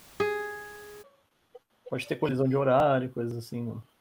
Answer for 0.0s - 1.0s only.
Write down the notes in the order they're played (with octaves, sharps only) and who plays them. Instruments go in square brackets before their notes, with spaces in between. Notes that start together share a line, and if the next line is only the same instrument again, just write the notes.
[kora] G#4